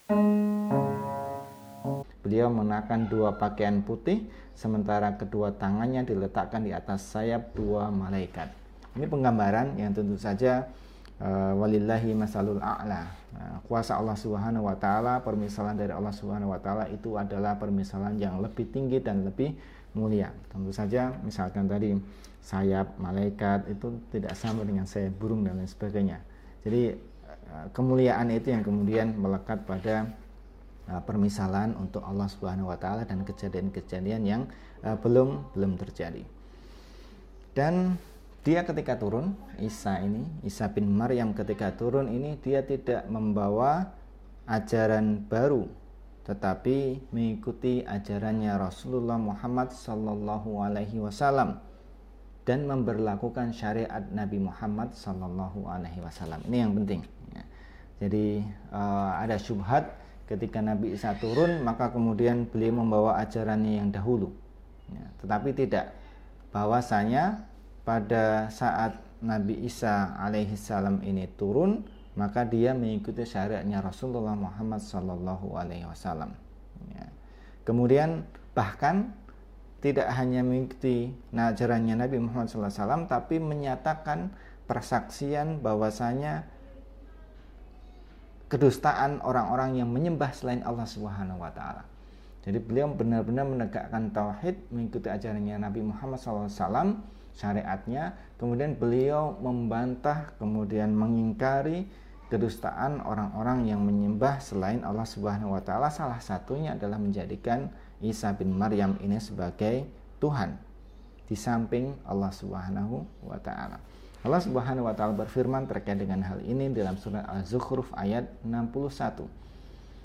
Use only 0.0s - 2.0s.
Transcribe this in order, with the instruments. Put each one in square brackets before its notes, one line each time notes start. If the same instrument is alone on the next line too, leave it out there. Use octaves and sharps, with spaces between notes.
[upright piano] G#3
C#3
C#3